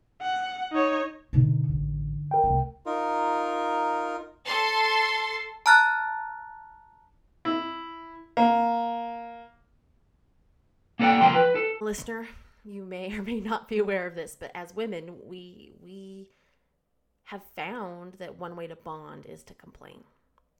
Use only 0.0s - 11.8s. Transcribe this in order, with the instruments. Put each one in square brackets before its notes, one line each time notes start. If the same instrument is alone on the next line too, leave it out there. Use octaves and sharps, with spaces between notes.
[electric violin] F#5
D#4 C#5
[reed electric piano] G2 D3 D#3 [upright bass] B2 D#4
[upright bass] A1
[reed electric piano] A#4 G5
[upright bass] C2 A3
[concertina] D#4 F4 A#4
[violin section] A4 C6 A6
[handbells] A5 A#5 F6 F#6 A6
[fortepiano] E4
A#3
[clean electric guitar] A#3 B3 A4 D5 F#5 G5
C#2 F3 A#4 G5 C6
B4
A4